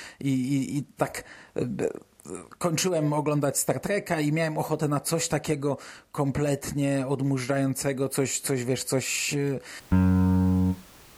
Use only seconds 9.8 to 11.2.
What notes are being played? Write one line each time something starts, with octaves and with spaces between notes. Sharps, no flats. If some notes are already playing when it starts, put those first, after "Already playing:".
F#2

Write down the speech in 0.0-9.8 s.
i, i, i tak e, kończyłem oglądać Star Treka i miałem ochotę na coś takiego kompletnie odmurzającego, coś, coś wiesz, coś e,